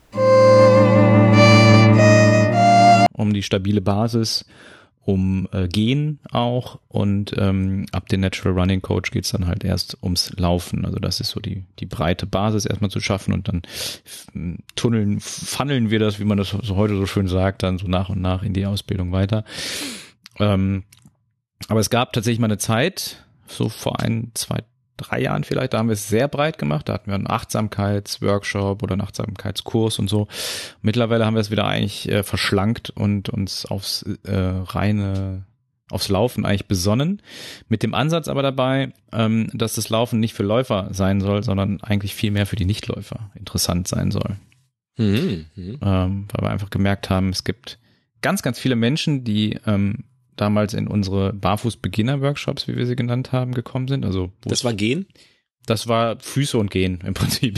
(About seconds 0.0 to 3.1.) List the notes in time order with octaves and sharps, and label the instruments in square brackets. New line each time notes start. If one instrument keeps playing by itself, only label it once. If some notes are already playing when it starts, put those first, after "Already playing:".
[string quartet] A2 G3 D4 C5
D5
D#5
A#2 G3 D4 F5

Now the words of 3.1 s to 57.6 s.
um die stabile Basis um äh, Gehen auch und ähm, ab den Natural Running Coach geht's dann halt erst ums Laufen. Also das ist so die, die breite Basis erstmal zu schaffen und dann tunneln, funneln wir das, wie man das so heute so schön sagt, dann so nach und nach in die Ausbildung weiter. Ähm, aber es gab tatsächlich mal eine Zeit, so vor ein, zwei, drei Jahren vielleicht, da haben wir es sehr breit gemacht. Da hatten wir einen Achtsamkeitsworkshop oder einen Achtsamkeitskurs und so. Mittlerweile haben wir es wieder eigentlich äh, verschlankt und uns aufs äh, reine aufs Laufen eigentlich besonnen, mit dem Ansatz aber dabei, ähm, dass das Laufen nicht für Läufer sein soll, sondern eigentlich viel mehr für die Nichtläufer interessant sein soll. Mhm. Mhm. Ähm, weil wir einfach gemerkt haben, es gibt ganz, ganz viele Menschen, die ähm, damals in unsere Barfuß-Beginner-Workshops, wie wir sie genannt haben, gekommen sind. Also das war Gehen? Das war Füße und Gehen im Prinzip.